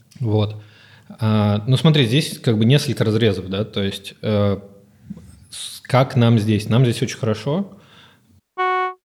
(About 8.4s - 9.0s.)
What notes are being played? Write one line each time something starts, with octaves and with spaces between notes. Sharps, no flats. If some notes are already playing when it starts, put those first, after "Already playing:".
F#4